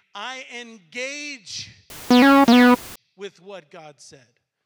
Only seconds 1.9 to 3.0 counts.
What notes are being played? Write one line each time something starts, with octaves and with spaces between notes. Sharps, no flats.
B3
C#4
A#3
B3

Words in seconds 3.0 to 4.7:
with what God said.